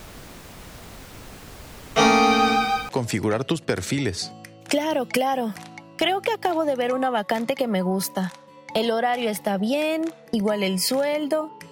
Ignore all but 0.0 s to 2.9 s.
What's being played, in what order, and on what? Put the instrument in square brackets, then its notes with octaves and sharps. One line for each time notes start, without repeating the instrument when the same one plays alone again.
[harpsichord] A3 A#3 C#4 [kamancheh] G5 D#6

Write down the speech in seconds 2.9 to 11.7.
configurar tus perfiles. Claro, claro. Creo que acabo de ver una vacante que me gusta. El horario está bien, igual el sueldo.